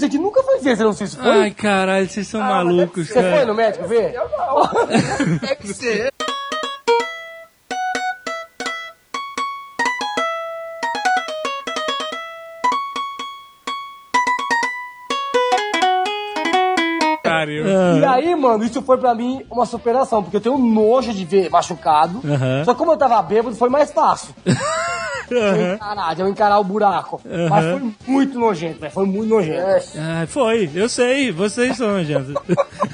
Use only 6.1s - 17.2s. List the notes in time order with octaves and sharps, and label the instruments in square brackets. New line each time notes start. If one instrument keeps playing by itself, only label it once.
[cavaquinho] D#5
C#5
D#5
C#5
A#4
E5
F#5
F#5
E5
F#5
E5
C#6
C#6
A#5
B5
G#5
E5
A#5
G#5
F#5
E5
D#5
C#5
E5
D#5
C#5
D#5
E5
B5
C#6
C#6
C#6
C#6
B5
B5
C#6
A#5
B5
C#5
B4
F#4
G#4
E4
F#4
G#4
D#4
E4
F#4
E4
D#4